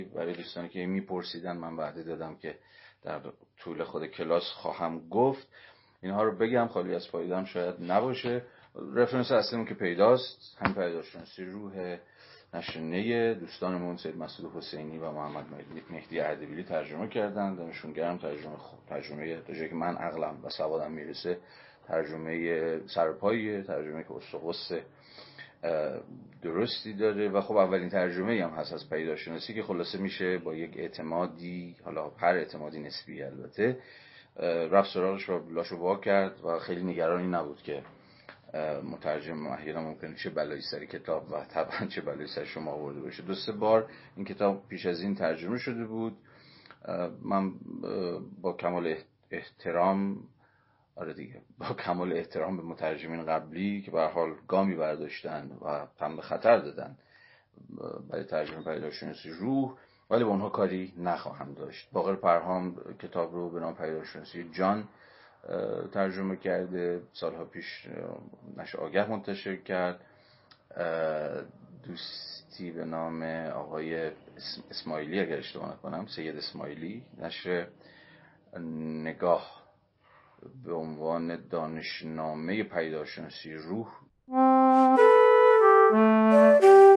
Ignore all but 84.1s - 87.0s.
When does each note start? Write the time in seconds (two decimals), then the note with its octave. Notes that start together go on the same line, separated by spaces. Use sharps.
84.30 C4
84.97 A4 B4
85.62 G4
85.92 A3
86.32 D5
86.61 G4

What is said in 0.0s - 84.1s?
برای دوستانی که میپرسیدن من وعده دادم که در طول خود کلاس خواهم گفت. اینها رو بگم خالی از فایده شاید نباشه. رفرنس اصلیمون که پیداست هم پیداشناسی روح نشنه دوستانمون سید مسعود حسینی و محمد مهدی اردبیلی ترجمه کردن. دانشون گرم. ترجمه خوب ترجمه تا که من عقلم و سوادم می‌رسه ترجمه سرپایی ترجمه که استقص درستی داره. و خب اولین ترجمه هم هست از پیداشناسی که خلاصه میشه با یک اعتمادی حالا هر اعتمادی نسبی البته رفت سراغش و لاشو کرد و خیلی نگرانی نبود که مترجم احیانا ممکنه چه بلایی سر کتاب و طبعا چه بلایی سر شما آورده باشه. دو سه بار این کتاب پیش از این ترجمه شده بود. من با کمال احترام آره دیگه با کمال احترام به مترجمین قبلی که به حال گامی برداشتن و پنبه خطر دادن برای ترجمه پیداشناسی روح ولی به اونها کاری نخواهم داشت. باقر پرهام کتاب رو به نام پیداشناسی جان ترجمه کرده. سالها پیش نشه آگه منتشر کرد. دوستی به نام آقای اسماعیلی اگر اشتباه نکنم سید اسماعیلی نشر نگاه به عنوان دانشنامه پیداشناسی روح.